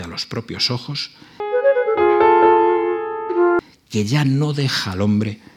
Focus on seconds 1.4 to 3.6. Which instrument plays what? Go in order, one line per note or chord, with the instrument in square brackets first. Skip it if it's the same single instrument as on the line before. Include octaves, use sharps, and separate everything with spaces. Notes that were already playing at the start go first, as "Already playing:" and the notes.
Already playing: [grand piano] G#4
[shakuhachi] B4
C#5
B4
A4
[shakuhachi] F4 [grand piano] G#4
[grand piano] A4
A4
[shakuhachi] F#4
F4